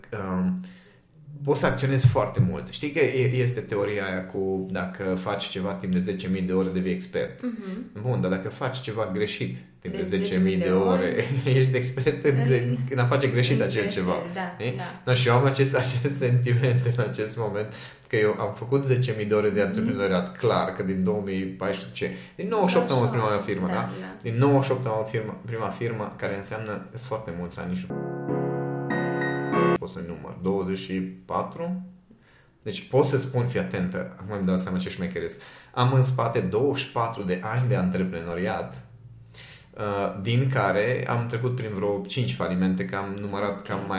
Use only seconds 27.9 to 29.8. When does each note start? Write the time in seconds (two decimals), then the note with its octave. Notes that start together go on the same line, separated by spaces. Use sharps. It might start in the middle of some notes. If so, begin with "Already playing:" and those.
Already playing: C#3 F3 G#3 B3
28.28 C#3 F3 G#3 B3
28.90 C#3 F3 G#3 B3 A#6
29.21 A#6
29.52 C#3 F3 G#3 B3 C#6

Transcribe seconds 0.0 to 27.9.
um, poți să acționezi foarte mult. Știi că e- este teoria aia cu dacă faci ceva timp de 10.000 de ore devii expert. Mhm. Bun, dar dacă faci ceva greșit timp de, De 10.000 de ore, ești expert în, gre- în a face greșit În acel greșeli, ceva. da, Știi? da. No, și eu am acest, acest sentiment în acest moment că eu am făcut 10.000 de ore de antreprenoriat, clar, că din 2014, din 98 am avut prima mea firmă, da? Da, da? da. Din 98 am avut firma, prima firmă, care înseamnă, sunt foarte mulți ani, nici nu